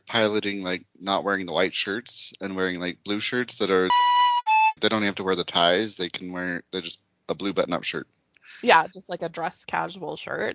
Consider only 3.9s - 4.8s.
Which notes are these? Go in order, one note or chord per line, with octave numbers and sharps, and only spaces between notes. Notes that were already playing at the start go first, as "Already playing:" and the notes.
Already playing: B5
A5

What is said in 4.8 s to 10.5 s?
they don't have to wear the ties. They can wear they're just a blue button up shirt. Yeah, just like a dress casual shirt